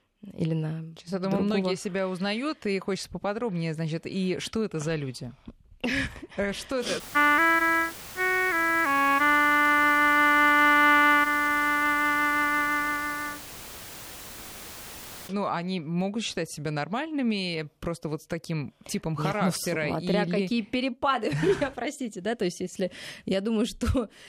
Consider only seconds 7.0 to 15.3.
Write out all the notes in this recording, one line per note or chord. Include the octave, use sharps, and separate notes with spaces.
D4
E4
E4
F#4
E4
C#4
D4
D4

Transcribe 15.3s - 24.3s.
Ну, они могут считать себя нормальными, просто вот с таким типом характера. Ну, смотря или... какие перепады, меня простите, да, то есть если, я думаю, что,